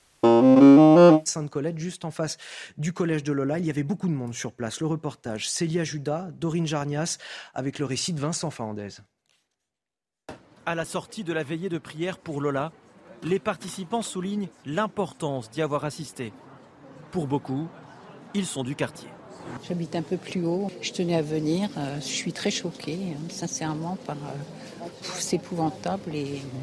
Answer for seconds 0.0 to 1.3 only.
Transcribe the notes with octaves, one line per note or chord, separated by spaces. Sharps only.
A#2
C3
C3
C#3
D#3
F3
D#3